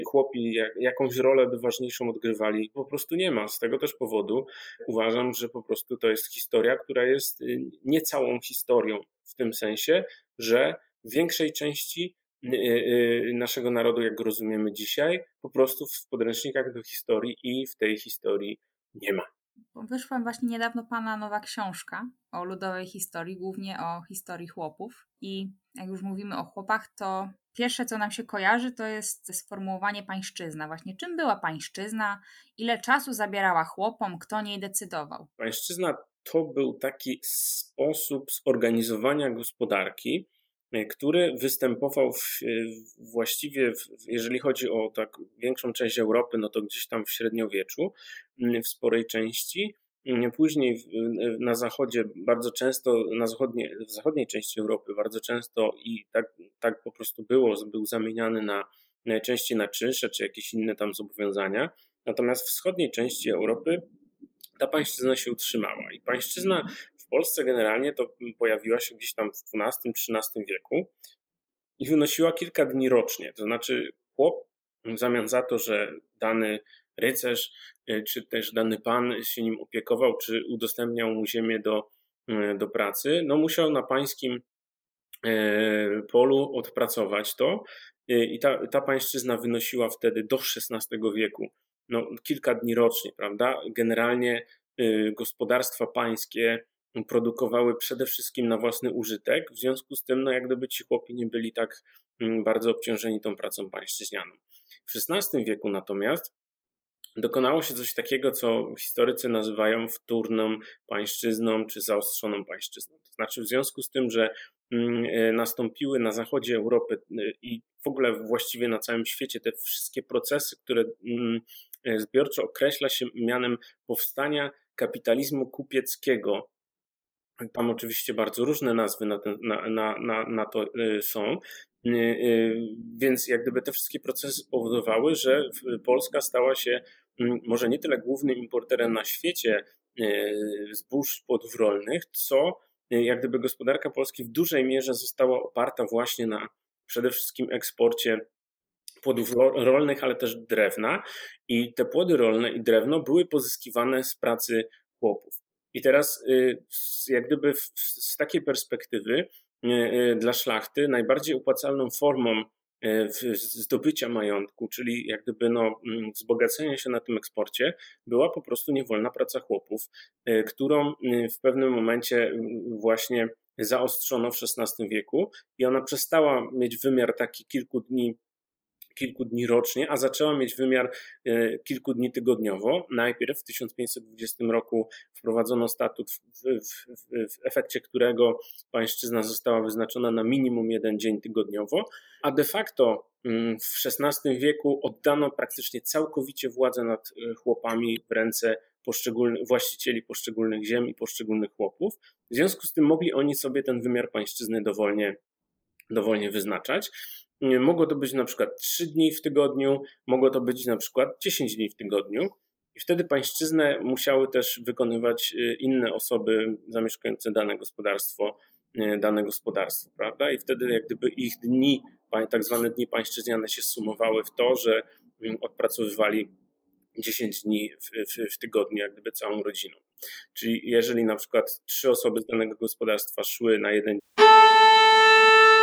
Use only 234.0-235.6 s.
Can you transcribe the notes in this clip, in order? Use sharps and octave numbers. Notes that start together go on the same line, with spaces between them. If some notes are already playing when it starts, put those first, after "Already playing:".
A4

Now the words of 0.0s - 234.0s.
chłopi jakąś rolę by ważniejszą odgrywali, po prostu nie ma. Z tego też powodu uważam, że po prostu to jest historia, która jest y, nie całą historią w tym sensie, że większej części y, y, naszego narodu, jak go rozumiemy dzisiaj, po prostu w podręcznikach do historii i w tej historii nie ma. Wyszła właśnie niedawno pana nowa książka o ludowej historii, głównie o historii chłopów. I jak już mówimy o chłopach, to pierwsze, co nam się kojarzy, to jest sformułowanie pańszczyzna. Właśnie czym była pańszczyzna, ile czasu zabierała chłopom, kto niej decydował? Pańszczyzna to był taki sposób zorganizowania gospodarki, który występował w, właściwie, w, jeżeli chodzi o tak większą część Europy, no to gdzieś tam w średniowieczu, w sporej części. Później na zachodzie bardzo często, na zachodniej, w zachodniej części Europy bardzo często i tak, tak po prostu było, był zamieniany na najczęściej na czynsze czy jakieś inne tam zobowiązania. Natomiast w wschodniej części Europy ta pańszczyzna się utrzymała. I pańszczyzna w Polsce generalnie to pojawiła się gdzieś tam w XII-XIII wieku i wynosiła kilka dni rocznie. To znaczy, chłop w zamian za to, że dany rycerz e, czy też dany pan się nim opiekował, czy udostępniał mu ziemię do, e, do pracy, no musiał na pańskim e, polu odpracować to i ta, ta pańszczyzna wynosiła wtedy do XVI wieku no, kilka dni rocznie, prawda? Generalnie y, gospodarstwa pańskie produkowały przede wszystkim na własny użytek, w związku z tym, no, jak gdyby ci chłopi nie byli tak mm, bardzo obciążeni tą pracą pańszczyźnianą. W XVI wieku natomiast dokonało się coś takiego, co historycy nazywają wtórną pańszczyzną czy zaostrzoną pańszczyzną. To znaczy, w związku z tym, że mm, y, nastąpiły na zachodzie Europy y, i w ogóle właściwie na całym świecie te wszystkie procesy, które mm, E, zbiorczo określa się mianem powstania kapitalizmu kupieckiego. Tam oczywiście bardzo różne nazwy na, ten, na, na, na, na to e, są. E, więc jak gdyby te wszystkie procesy powodowały, że Polska stała się może nie tyle głównym importerem na świecie zbóż płodów rolnych, co jak gdyby gospodarka Polski w dużej mierze została oparta właśnie na przede wszystkim eksporcie płodów rolnych, ale też drewna. I te płody rolne i drewno były pozyskiwane z pracy chłopów. I teraz, y, jak gdyby z takiej perspektywy, y, y, dla szlachty najbardziej opłacalną formą zdobycia majątku, czyli jak gdyby no, mm, wzbogacenia się na tym eksporcie, była po prostu niewolna praca chłopów, którą w pewnym momencie właśnie zaostrzono w XVI wieku i ona przestała mieć wymiar taki kilku dni kilku dni rocznie, a zaczęła mieć wymiar e, kilku dni tygodniowo. Najpierw w 1520 roku wprowadzono statut, w, w, w, efekcie którego pańszczyzna została wyznaczona na minimum jeden dzień tygodniowo, a de facto mm, w XVI wieku oddano praktycznie całkowicie władzę nad e, chłopami w ręce poszczególnych, właścicieli poszczególnych ziem i poszczególnych chłopów. W związku z tym mogli oni sobie ten wymiar pańszczyzny dowolnie, dowolnie wyznaczać. Mogło to być na przykład 3 dni w tygodniu, mogło to być na przykład 10 dni w tygodniu. I wtedy pańszczyznę musiały też wykonywać y, inne osoby zamieszkujące dane gospodarstwo, y, dane gospodarstwo, prawda? I wtedy jak gdyby ich dni, tak zwane dni pańszczyzniane się sumowały w to, że mm, odpracowywali 10 dni w, w, w tygodniu, jak gdyby całą rodziną. Czyli jeżeli na przykład trzy osoby z danego gospodarstwa szły na jeden